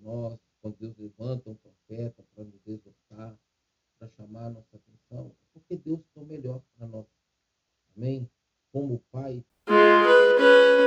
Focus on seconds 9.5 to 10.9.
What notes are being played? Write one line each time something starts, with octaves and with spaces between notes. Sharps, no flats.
G#3 F4
B4
C#4 B4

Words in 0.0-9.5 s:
nós, quando Deus levanta um profeta para nos exortar, para chamar a nossa atenção, é porque Deus quer o melhor para nós. Amém? Como pai,